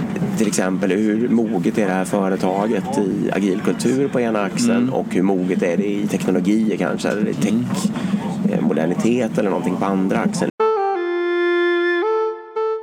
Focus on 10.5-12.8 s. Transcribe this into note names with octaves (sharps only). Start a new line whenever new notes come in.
A4
G4
F4
A4
A4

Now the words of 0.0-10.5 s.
till exempel hur moget är det här företaget i agilkultur på ena axeln och hur moget är det i teknologi kanske, eller i tech eh, modernitet eller någonting på andra axeln.